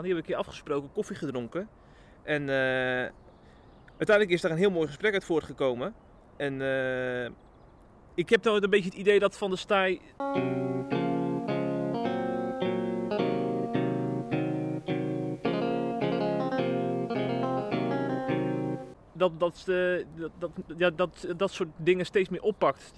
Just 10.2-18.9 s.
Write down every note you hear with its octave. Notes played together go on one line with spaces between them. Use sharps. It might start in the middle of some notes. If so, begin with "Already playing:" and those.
Already playing: C#4
C3 F#3
C#3 F3 A#3
C#3 F3 G#3
A#3
A#2 F#3 C4
A#2 F#3
G#3
C3 D#3 F#3 A#3
C3 D#3 F#3
C3 D#3 F#3
C3 D#3 F#3
C#3 F3 A#3
G#3
A#3
C#3 F3 G#3
A#3
G#3
C4
C4
C3 F3 A#3
A#3
C3 F3 G#3
A#3
C4
G#3
C3 D#3 F#3 A#3
C#4
C4
C3 D#3 F#3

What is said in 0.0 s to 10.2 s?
Die hebben een keer afgesproken, koffie gedronken. En eh, uiteindelijk is daar een heel mooi gesprek uit voortgekomen. En eh, ik heb nou een beetje het idee dat Van der Staaij